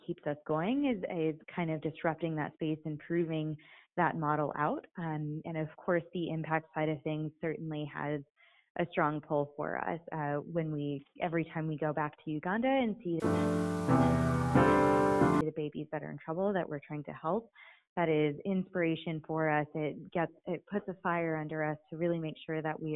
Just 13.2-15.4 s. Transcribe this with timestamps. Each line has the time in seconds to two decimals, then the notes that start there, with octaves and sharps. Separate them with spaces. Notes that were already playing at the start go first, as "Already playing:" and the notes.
13.22 G2 F3 A3
13.88 E2 C3 E3
14.54 D3 G3 C4 F4 A4
15.21 D3 F3 A3 D4 F4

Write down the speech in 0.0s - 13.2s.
keeps us going is, is kind of disrupting that space and proving that model out. Um, and of course, the impact side of things certainly has a strong pull for us. Uh, when we, every time we go back to Uganda and see